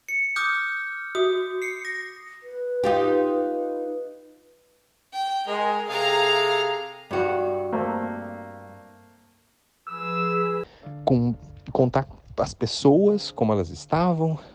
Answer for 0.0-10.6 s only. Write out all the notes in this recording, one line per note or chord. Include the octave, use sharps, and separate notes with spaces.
C#7
D6 D#6 F6 G6
F#4 D#6
C7 C#7
A#6
B4
D#4 F4 G4
G5
G#3 A#4
C3 G#4 A4 F5 A#5
G2 F#4
A3 A#3 C4
F3 G#4 B4 E6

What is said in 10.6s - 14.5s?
com, contar as pessoas, como elas estavam,